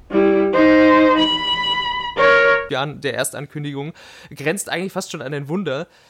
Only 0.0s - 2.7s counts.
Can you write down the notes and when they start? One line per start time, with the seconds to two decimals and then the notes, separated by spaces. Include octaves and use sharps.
0.11 G3 E4
0.53 D#4 C5
1.18 B5
2.17 A#4 C#5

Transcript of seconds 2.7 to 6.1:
Jahren der Erstankündigung, grenzt eigentlich fast schon an ein Wunder.